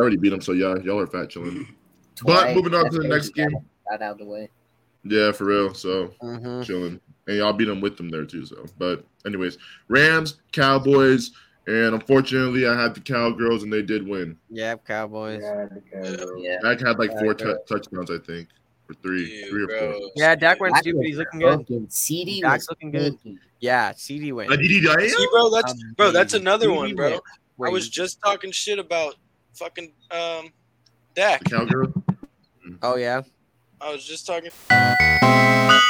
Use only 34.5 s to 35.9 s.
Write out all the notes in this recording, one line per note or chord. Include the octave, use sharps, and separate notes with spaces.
G#2 B2 F#5 F#6 B6
D#2 C#7
B2 G#3 C4 E5 G5 C6
D#6 F#6 F#7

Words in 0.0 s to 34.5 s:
already beat them, so yeah, y'all are fat chilling. But moving on to the next game. Got out of the way. Yeah, for real. So Mm-hmm. chilling, and y'all beat them with them there too. So, but anyways, Rams, Cowboys, and unfortunately, I had the Cowgirls, and they did win. Yep, Cowboys. Yeah, the Cowboys. Yeah. Dak had like four Yeah, tou- touchdowns, I think, or three, Ew, three or bro. four. Yeah, Dak went Dak stupid. He's looking good. CD Dak's looking good. Yeah, CD went. Uh, did he die? See, bro, that's bro, that's another CD one, bro. went I was just talking shit about fucking um Dak. The Cowgirl. Oh yeah. I was just talking